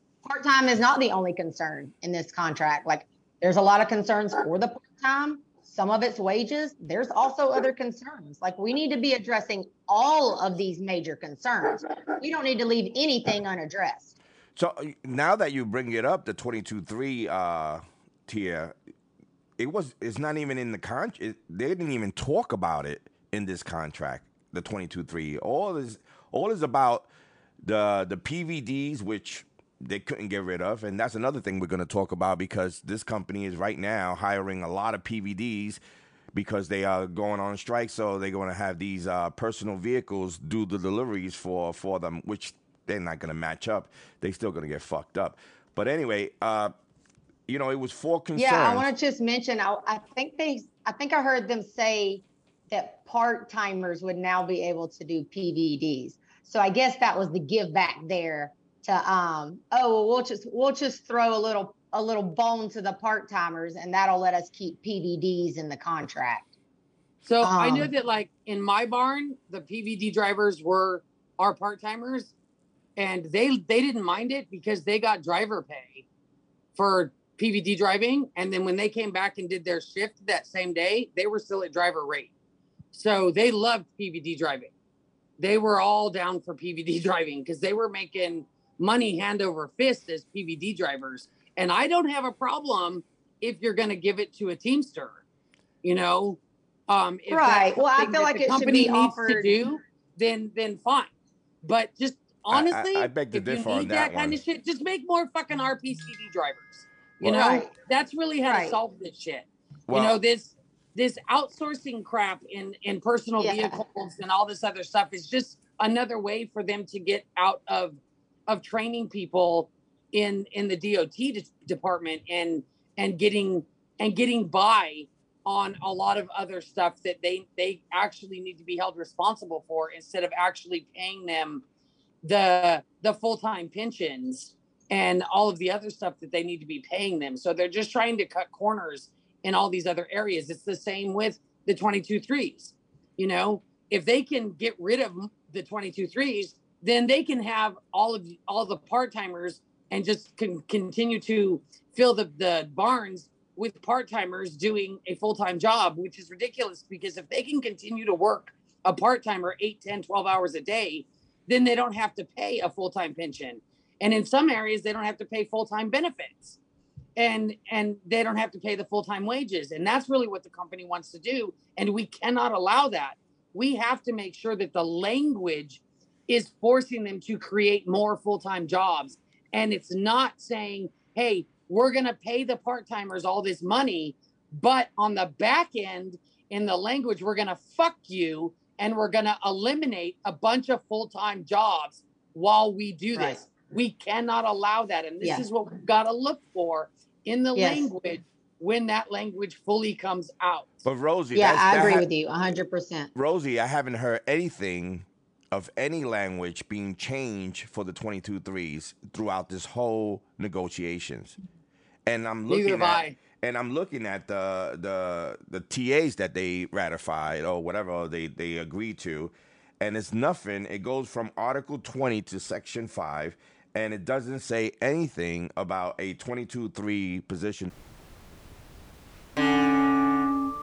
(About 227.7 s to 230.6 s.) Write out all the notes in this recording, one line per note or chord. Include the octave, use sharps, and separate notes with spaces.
D3 C#4